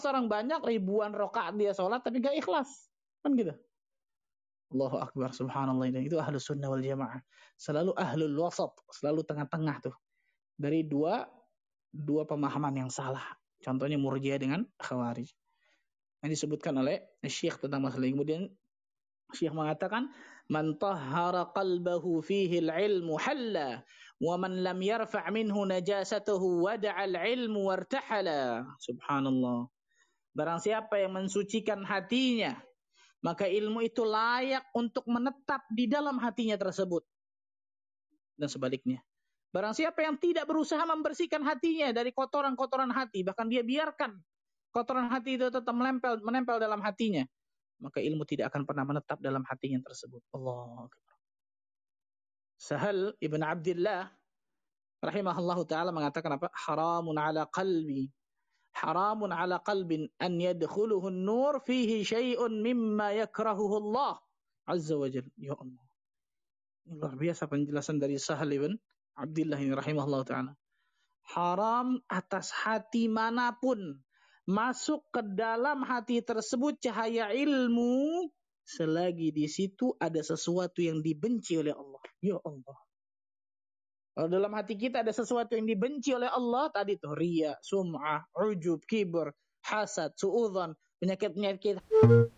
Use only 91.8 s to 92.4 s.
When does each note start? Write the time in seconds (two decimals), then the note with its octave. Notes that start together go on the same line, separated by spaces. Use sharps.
91.92 A4
92.03 A#2
92.09 A#4